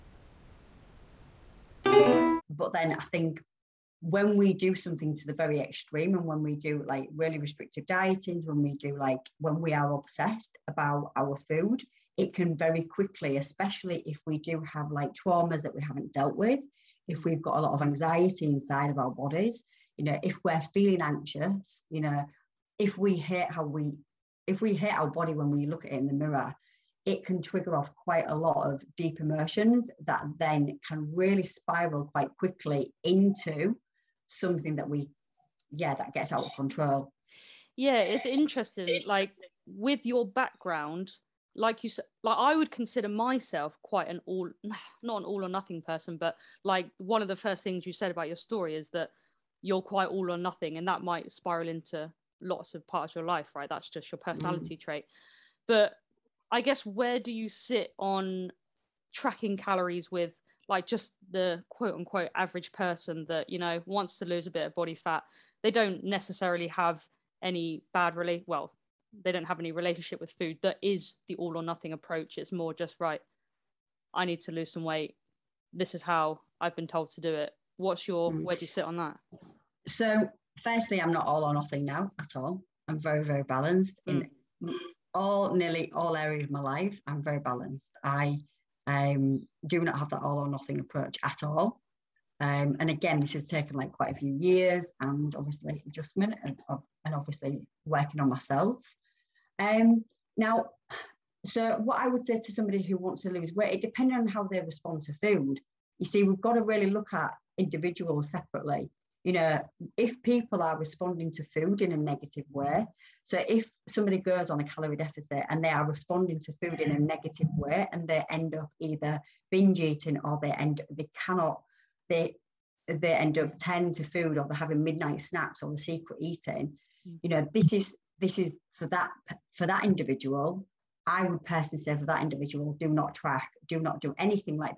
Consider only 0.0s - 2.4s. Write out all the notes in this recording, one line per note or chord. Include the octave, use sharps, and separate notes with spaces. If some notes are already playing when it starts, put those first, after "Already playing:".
G4
G#4
D4
B3
E4